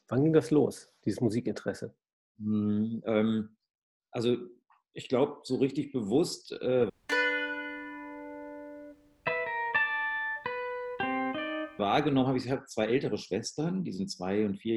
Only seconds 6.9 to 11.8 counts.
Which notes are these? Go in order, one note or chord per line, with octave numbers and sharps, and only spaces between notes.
D4 B4
B4 E5
A#4
D5 A5
B4
C4 G4
D#4 D5